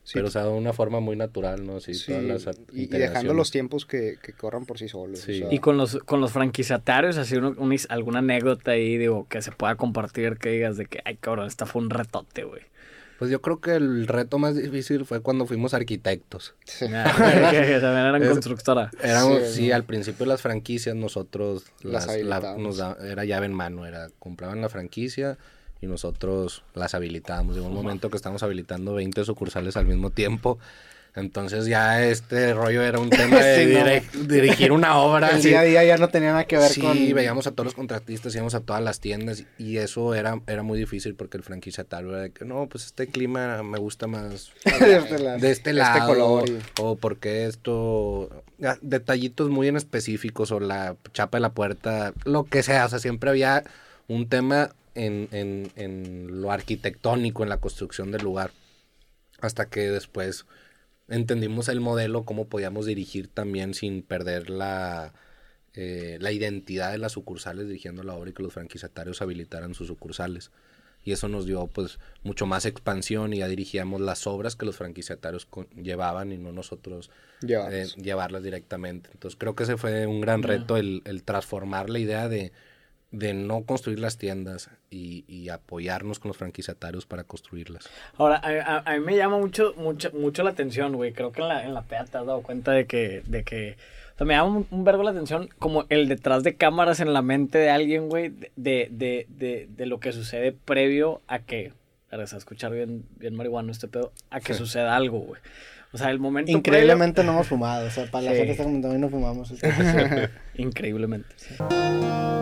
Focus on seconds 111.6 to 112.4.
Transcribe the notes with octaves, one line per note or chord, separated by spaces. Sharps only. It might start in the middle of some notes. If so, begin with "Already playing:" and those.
Already playing: G#2 D#3
F4
A#3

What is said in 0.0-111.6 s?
Sí. Pero se ha dado de una forma muy natural, ¿no? Así, Sí, todas las y, y dejando los tiempos que, que corran por sí solos. o Sí. sea, Y con los, con los franquiciatarios, así uno- his- alguna anécdota ahí, digo, que se pueda compartir, que digas de que, ay, cabrón, esta fue un retote, güey. Pues yo creo que el reto más difícil fue cuando fuimos arquitectos. Ah, que, que también eran Es- constructora. Éramos, Sí, sí, ¿no? al principio las franquicias nosotros Las las, la- habilitábamos. nos da- era llave en mano, era compraban la franquicia y nosotros las habilitábamos. Llegó un momento que estamos habilitando 20 sucursales al mismo tiempo. Entonces ya este rollo era un tema de Sí, no. dirigir una obra. El sí. día a día ya no tenía nada que ver Sí, con. veíamos a todos los contratistas, íbamos a todas las tiendas y eso era, era muy difícil porque el franquiciatario era de que no, pues este clima me gusta más de este lado. de este lado color y- o porque esto detallitos muy en específicos o la chapa de la puerta lo que sea o sea siempre había un tema en, en, en lo arquitectónico en la construcción del lugar hasta que después entendimos el modelo cómo podíamos dirigir también sin perder la eh, la identidad de las sucursales dirigiendo la obra y que los franquiciatarios habilitaran sus sucursales y eso nos dio pues mucho más expansión y ya dirigíamos las obras que los franquiciatarios con- llevaban y no nosotros Llevarlas. eh, llevarlas directamente. Entonces creo que ese fue un gran reto el, el transformar la idea de, de no construir las tiendas y, y apoyarnos con los franquiciatarios para construirlas. Ahora, a, a- a mí me llama mucho, mucho, mucho la atención, güey. Creo que en la, en la peda te has dado cuenta de que, de que, o sea, me llama un, un vergo la atención como el detrás de cámaras en la mente de alguien, güey, de, de, de, de, de lo que sucede previo a que a escuchar bien, bien marihuano este pedo, a que suceda algo, güey. O sea, el momento. Increíblemente no hemos fumado. O sea, para la gente está comentando, no fumamos. Increíblemente.